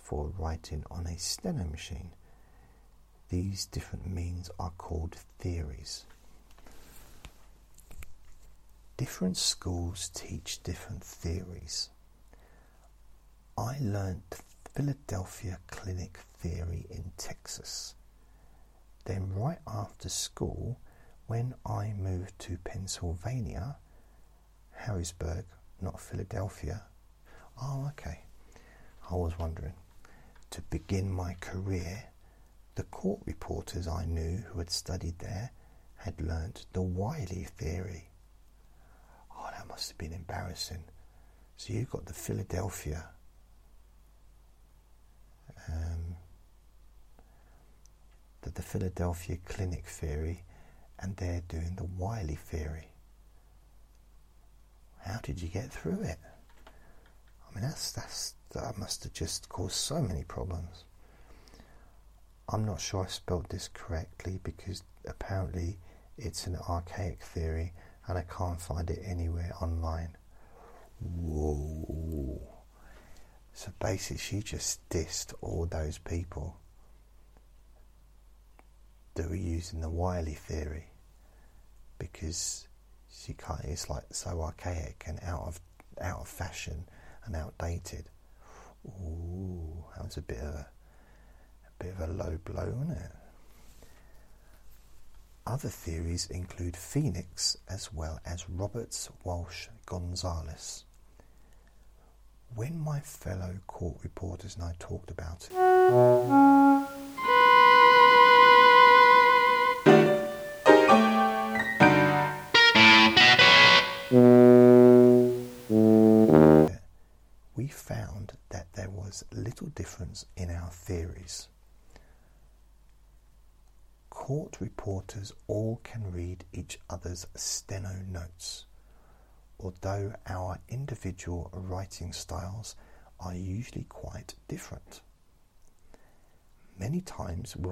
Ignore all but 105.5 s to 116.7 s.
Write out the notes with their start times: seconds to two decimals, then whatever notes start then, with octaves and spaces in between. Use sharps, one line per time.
105.53 F#4
105.91 B2
106.25 C#4
107.23 B4 C6
109.86 D#3 G3 A3 F4 F#4 D5
110.06 D5
110.66 D#4 G4 G#4 A#4 C5 D#5
110.88 A3 C#5 G5 D6 D#7
111.55 A#6 B6
111.80 G2 D3 D#4 F#4 G6 D7
112.55 A#4
112.76 A2
113.17 F#4 B5
113.39 B4 C#5
114.12 B2
115.70 A2
116.28 D#2